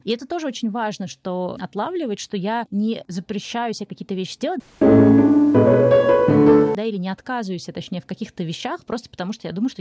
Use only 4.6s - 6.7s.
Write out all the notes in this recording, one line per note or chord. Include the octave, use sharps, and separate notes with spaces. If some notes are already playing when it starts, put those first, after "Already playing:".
A2 G#3 C#4
D4
B2 G#3 B4
C#5
B4
C#5
B4
D3 A3
A4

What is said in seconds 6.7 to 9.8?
да, или не отказываюсь, а точнее, в каких-то вещах, просто потому что я думаю, что